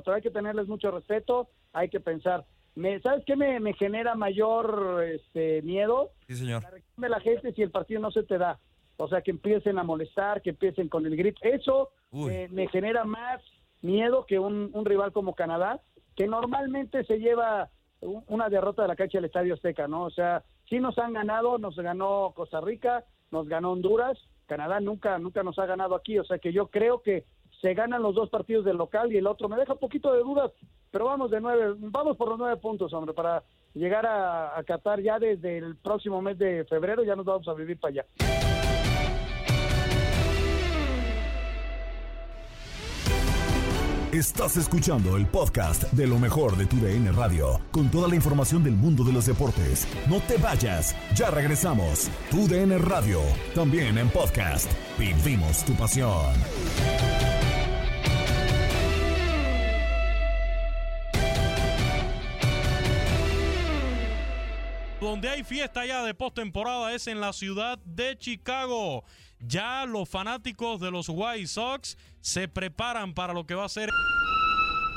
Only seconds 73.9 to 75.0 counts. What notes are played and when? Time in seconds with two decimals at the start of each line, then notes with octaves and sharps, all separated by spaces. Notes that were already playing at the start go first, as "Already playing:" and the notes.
Already playing: F6
74.26 E6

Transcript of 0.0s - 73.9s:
pero hay que tenerles mucho respeto, hay que pensar. Me, ¿Sabes qué me, me genera mayor este, miedo? Sí, señor. La de la gente si el partido no se te da. O sea, que empiecen a molestar, que empiecen con el grito. Eso eh, me genera más miedo que un, un, rival como Canadá, que normalmente se lleva una derrota de la cancha del Estadio Azteca, ¿no? O sea, sí nos han ganado, nos ganó Costa Rica, nos ganó Honduras, Canadá nunca, nunca nos ha ganado aquí. O sea, que yo creo que se ganan los dos partidos del local y el otro me deja un poquito de dudas pero vamos de nueve, vamos por los nueve puntos, hombre, para llegar a, Qatar ya desde el próximo mes de febrero, ya nos vamos a vivir para allá. Estás escuchando el podcast de lo mejor de tu DN Radio, con toda la información del mundo de los deportes. No te vayas, ya regresamos. Tu DN Radio, también en podcast. Vivimos tu pasión. Donde hay fiesta ya de postemporada es en la ciudad de Chicago. Ya los fanáticos de los White Sox se preparan para lo que va a ser